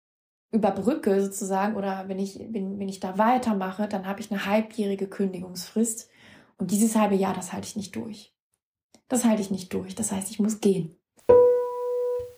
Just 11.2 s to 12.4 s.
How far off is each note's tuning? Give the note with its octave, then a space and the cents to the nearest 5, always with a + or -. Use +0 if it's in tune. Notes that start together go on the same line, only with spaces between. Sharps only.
B4 -10